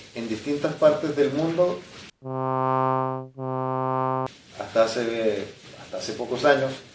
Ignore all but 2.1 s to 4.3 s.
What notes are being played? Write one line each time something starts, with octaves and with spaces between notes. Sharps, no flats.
C3
C3